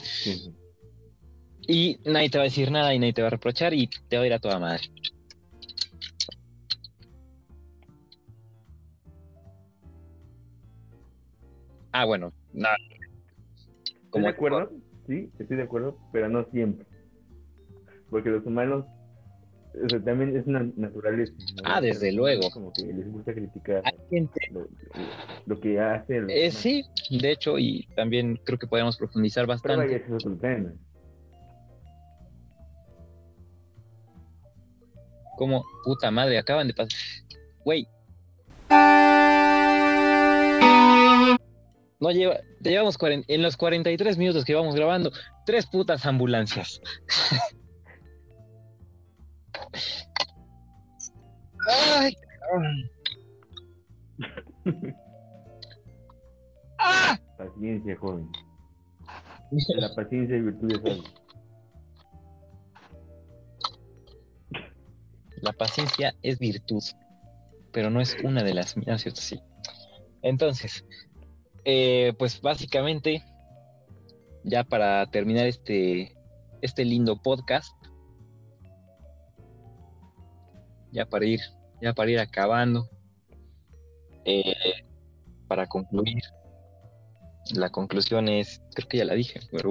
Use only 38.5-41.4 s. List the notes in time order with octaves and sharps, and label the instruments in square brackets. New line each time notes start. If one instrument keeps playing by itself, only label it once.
[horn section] D4 G4 [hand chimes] G5 A5
[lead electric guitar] B3 [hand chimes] A#5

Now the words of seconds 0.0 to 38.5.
sí. y nadie te va a decir nada y nadie te va a reprochar y te va a ir a toda madre. Ah, bueno, nada. Estoy de acuerdo, sí, estoy de acuerdo, pero no siempre. Porque los humanos, o sea, también es una naturaleza. ¿no? Ah, desde luego. Como que les gusta criticar Hay gente- lo, lo que hace. los eh, sí, de hecho, y también creo que podemos profundizar Pero bastante. ese es tema. Como, puta madre, acaban de pasar. Güey,